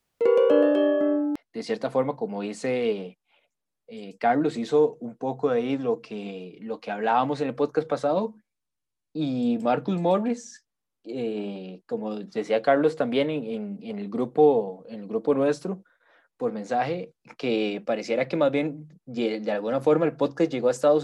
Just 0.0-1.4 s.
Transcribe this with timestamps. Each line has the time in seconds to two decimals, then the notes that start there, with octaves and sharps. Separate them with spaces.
0.21 A#4
0.25 G4 B4
0.37 C5
0.50 D4 D5
0.63 D#5
0.75 G4 D5
1.01 D4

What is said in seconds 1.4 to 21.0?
de cierta forma, como dice eh, Carlos, hizo un poco de ahí lo que, lo que hablábamos en el podcast pasado. Y Marcus Morris, eh, como decía Carlos también en, en, el grupo, en el grupo nuestro, por mensaje, que pareciera que más bien de alguna forma el podcast llegó a Estados